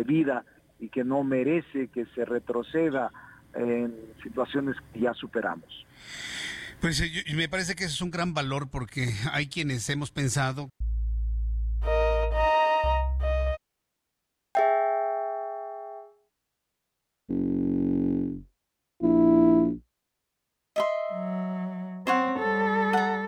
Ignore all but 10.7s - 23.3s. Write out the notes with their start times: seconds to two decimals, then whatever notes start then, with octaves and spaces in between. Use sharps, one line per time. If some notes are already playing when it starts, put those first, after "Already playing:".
10.80 A1
11.84 A#4 D#5
12.33 D#5 A#5
12.84 C2
13.22 D#5
14.55 G#4 E5 G5
17.29 F#1
19.02 A#1 E4
20.76 D#5 E5 C6
21.13 F#3
22.07 C4 C5 C#5 F#5
22.39 G3 A4
22.93 F#5 A#5